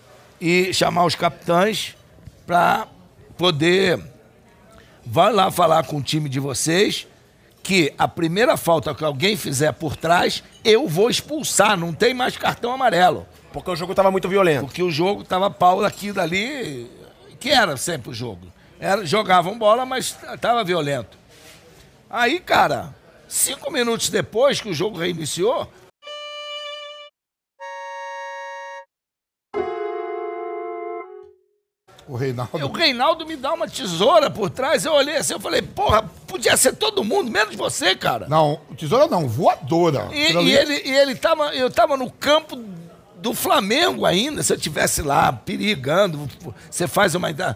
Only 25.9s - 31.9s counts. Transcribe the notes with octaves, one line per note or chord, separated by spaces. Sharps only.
D5
C#5 A#5
F4 F#4 G#4 A4 F5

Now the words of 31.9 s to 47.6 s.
O Reinaldo. o Reinaldo me dá uma tesoura por trás. Eu olhei assim, eu falei, porra, podia ser todo mundo, menos você, cara. Não, tesoura não, voadora. E, e ele, e ele tava, eu tava no campo do Flamengo ainda, se eu tivesse lá perigando, você faz uma.